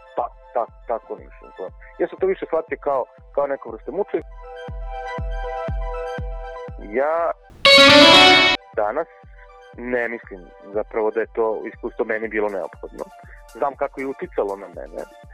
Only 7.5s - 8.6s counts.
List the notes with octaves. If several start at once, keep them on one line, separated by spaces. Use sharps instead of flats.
C#5
C#4
D4
E4
F#4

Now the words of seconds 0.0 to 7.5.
pa, ta, tako mislim. To. Ja sam to više shvatio kao, kao neko vrste muče. Ja